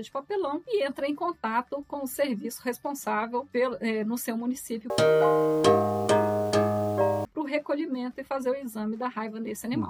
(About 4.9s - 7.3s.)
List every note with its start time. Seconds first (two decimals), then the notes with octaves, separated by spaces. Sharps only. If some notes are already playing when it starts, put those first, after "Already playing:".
Already playing: G4 A#4 D5 F5 G#5
4.98 D#3
5.21 C5 F5 G#5 C6
5.64 G#2 D4 G4 A#4 F5
6.09 G#2 G#4 D#5 A#5
6.53 G#2 D#4 G#4 D#5
6.97 G4 D5 F5 A#5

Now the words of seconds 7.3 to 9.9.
para o recolhimento e fazer o exame da raiva nesse animal.